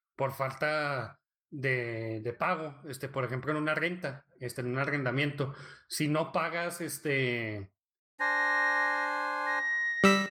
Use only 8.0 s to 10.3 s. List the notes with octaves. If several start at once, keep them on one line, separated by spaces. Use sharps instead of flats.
D4 C5 G#5 A#6
A#6
G3 E6 B6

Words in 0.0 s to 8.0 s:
por falta de, pago, este, por ejemplo, en una renta, este, en un arrendamiento, si no pagas este,